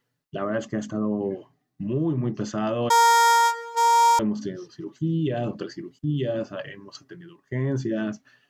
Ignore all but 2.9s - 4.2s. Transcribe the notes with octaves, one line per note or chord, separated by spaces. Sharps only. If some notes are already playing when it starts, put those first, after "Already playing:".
Already playing: A#4
A#4